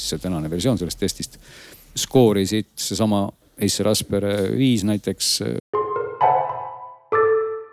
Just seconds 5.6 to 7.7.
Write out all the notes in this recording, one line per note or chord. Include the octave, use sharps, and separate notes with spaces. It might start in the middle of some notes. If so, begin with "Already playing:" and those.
G#4 C6
A#4
C5 E5 F#5 G#5 A5 B5
B5
A4 D6 E6 A6